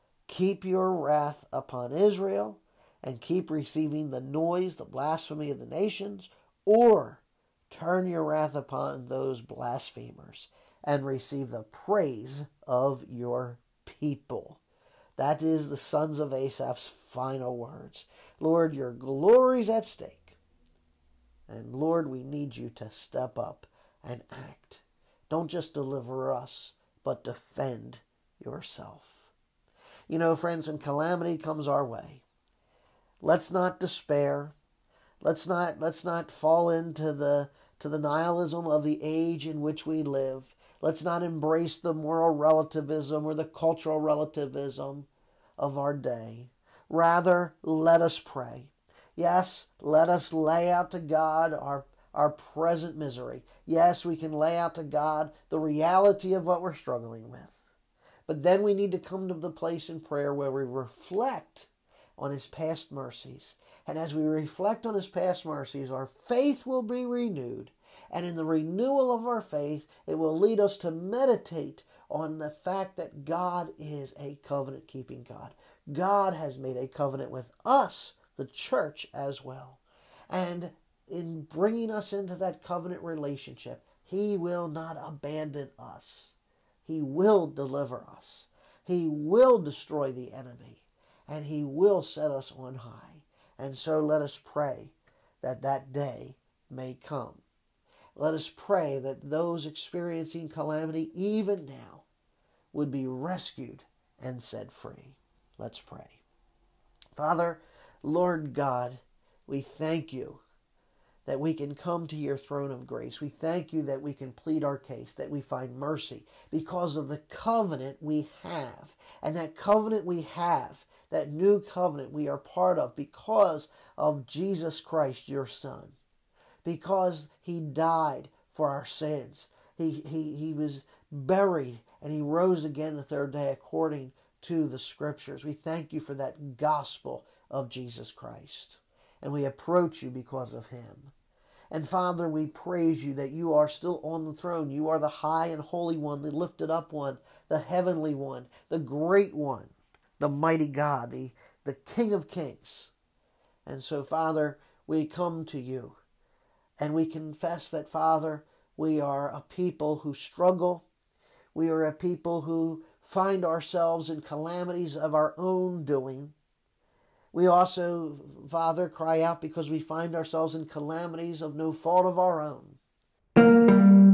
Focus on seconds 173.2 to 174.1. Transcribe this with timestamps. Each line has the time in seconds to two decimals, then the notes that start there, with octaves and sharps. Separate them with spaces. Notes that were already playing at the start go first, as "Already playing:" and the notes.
173.37 A#3
173.68 G3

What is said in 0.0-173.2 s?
keep your wrath upon Israel and keep receiving the noise, the blasphemy of the nations, or turn your wrath upon those blasphemers and receive the praise of your people. That is the sons of Asaph's final words. Lord, your glory's at stake. And Lord, we need you to step up and act. Don't just deliver us, but defend yourself. You know, friends, when calamity comes our way, let's not despair. Let's not let's not fall into the to the nihilism of the age in which we live. Let's not embrace the moral relativism or the cultural relativism of our day. Rather, let us pray. Yes, let us lay out to God our, our present misery. Yes, we can lay out to God the reality of what we're struggling with. But then we need to come to the place in prayer where we reflect on His past mercies. And as we reflect on His past mercies, our faith will be renewed and in the renewal of our faith, it will lead us to meditate on the fact that God is a covenant keeping God. God has made a covenant with us, the church, as well. And in bringing us into that covenant relationship, He will not abandon us. He will deliver us. He will destroy the enemy. And He will set us on high. And so let us pray that that day may come. Let us pray that those experiencing calamity, even now, would be rescued and set free. Let's pray. Father, Lord God, we thank you that we can come to your throne of grace. We thank you that we can plead our case, that we find mercy because of the covenant we have. And that covenant we have, that new covenant we are part of because of Jesus Christ, your Son because he died for our sins. He, he, he was buried and he rose again the third day according to the scriptures. We thank you for that gospel of Jesus Christ. And we approach you because of him. And Father, we praise you that you are still on the throne. You are the high and holy one, the lifted up one, the heavenly one, the great one, the mighty God, the, the King of kings. And so, Father, we come to you and we confess that, Father, we are a people who struggle. We are a people who find ourselves in calamities of our own doing. We also, Father, cry out because we find ourselves in calamities of no fault of our own.